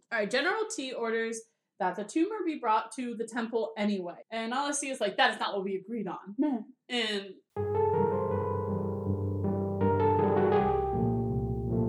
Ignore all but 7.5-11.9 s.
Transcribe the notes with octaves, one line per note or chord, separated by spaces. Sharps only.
G2 G#4
A4
E3 G3 A#4
C5
G2 B4
E3 G3
G2
E3 G3
G2 A#4
A4
E3 G3 G#4
F#4
G#4
C2 G4
A#2 F3 A3
C2
A#2 F3 A3